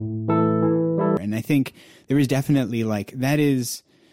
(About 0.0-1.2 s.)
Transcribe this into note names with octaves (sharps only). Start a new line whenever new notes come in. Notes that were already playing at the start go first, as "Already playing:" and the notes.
Already playing: A2
E3 A3 E4 A4
E3
G3 E4 A4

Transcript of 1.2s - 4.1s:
And i think there is definitely like that is